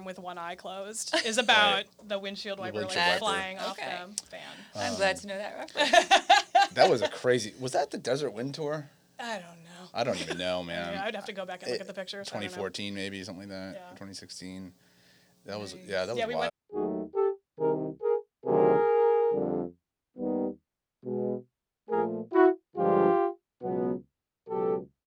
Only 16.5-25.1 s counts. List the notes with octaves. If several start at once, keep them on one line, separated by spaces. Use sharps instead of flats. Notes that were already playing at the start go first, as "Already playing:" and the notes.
D#2 D#3 F#3 A3 F#4 G#4
G4 A4
C2 C3 D#3 G#4 A#4
G#4 A#4
D2 C3 D#3 F#3 G#4 A#4
F2 D3 G3
D#2 D#3 G3 B3
B2 G#3 B3
A#2 F3 A3 G#4 A#4
E4 F#4
G2 D3 F3 G#3 F4 G4
C#2 B2 F#3 B3
C#2 B2 F#3 G4 A4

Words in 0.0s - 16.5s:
with one eye closed. Is about Right. the windshield wiper windshield like wiper. flying off Okay. the van. I'm glad to know that reference. That was a crazy. Was that the Desert Wind tour? I don't know. I don't even know, man. Yeah, I'd have to go back and look It- at the pictures. I don't know. 2014 maybe something like that. Yeah. 2016. That was yeah, that was yeah, we wild.